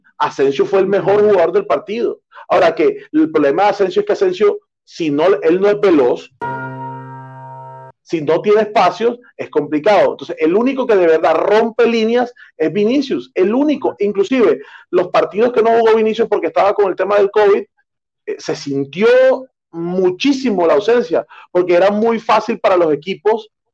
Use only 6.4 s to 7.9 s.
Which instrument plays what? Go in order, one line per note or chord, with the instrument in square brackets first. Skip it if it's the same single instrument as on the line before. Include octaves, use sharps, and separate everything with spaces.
[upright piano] C3 [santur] A#4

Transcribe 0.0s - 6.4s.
Asensio fue el mejor jugador del partido. Ahora que el problema de Asensio es que Asensio, si no, él no es veloz,